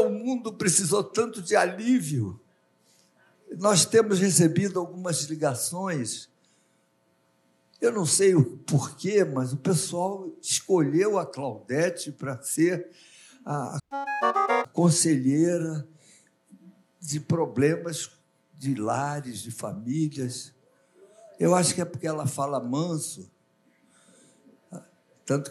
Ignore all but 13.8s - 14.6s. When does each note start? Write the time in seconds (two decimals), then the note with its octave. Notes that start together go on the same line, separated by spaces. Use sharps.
13.92 C#4
14.06 G#5
14.22 A#3 F#4 D5
14.35 G4 G#4
14.49 B3 A#4 C#5 F5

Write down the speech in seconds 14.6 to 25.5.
conselheira de problemas de lares, de famílias. Eu acho que é porque ela fala manso. Tanto